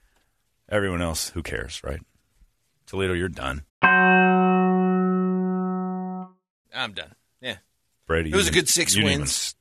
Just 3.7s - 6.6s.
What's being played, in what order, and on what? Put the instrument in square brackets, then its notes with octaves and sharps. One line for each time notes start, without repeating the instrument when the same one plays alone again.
[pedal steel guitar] F#3 F#4 C6 G6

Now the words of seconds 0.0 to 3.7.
Everyone else, who cares, right? Toledo, you're done.